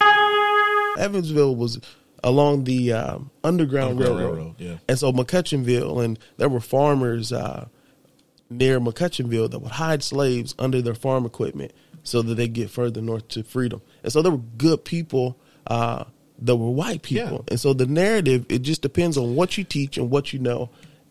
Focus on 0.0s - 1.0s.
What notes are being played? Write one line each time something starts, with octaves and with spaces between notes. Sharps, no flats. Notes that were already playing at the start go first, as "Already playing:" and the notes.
G#4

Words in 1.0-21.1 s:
Evansville was along the um, Underground, Underground Railroad, Railroad, yeah. and so McCutchanville, and there were farmers uh, near McCutchanville that would hide slaves under their farm equipment so that they get further north to freedom. And so there were good people uh, that were white people, Yeah. and so the narrative it just depends on what you teach and what you know.